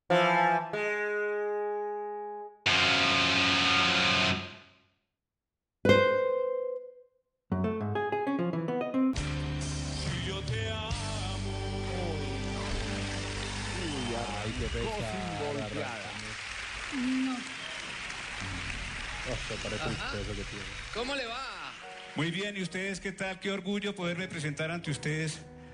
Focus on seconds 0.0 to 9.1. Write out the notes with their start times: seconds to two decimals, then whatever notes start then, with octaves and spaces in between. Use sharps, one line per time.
0.10 E3 F3
0.73 G#3
2.67 F#2 F3
5.85 B4 C5
7.52 F#2
7.64 A3
7.81 G#2
7.95 G#4
8.12 G#4
8.27 C#4
8.39 F3
8.53 E3
8.68 B3
8.81 D#5
8.94 C4